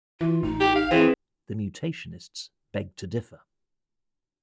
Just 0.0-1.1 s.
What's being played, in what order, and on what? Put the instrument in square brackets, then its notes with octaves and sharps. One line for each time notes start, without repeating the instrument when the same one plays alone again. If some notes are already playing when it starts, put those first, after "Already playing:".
[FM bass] E3 [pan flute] F4
[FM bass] A1 [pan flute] D#4
[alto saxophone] G4
F5
[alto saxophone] E3 [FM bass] C4 [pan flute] G#4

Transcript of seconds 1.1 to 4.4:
The mutationists begged to differ.